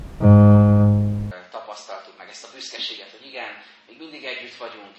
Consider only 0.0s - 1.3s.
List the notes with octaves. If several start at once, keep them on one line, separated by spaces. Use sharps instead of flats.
G#2